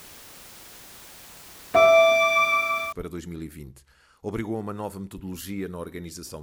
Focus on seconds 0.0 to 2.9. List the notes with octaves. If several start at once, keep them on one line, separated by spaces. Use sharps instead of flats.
E5 D6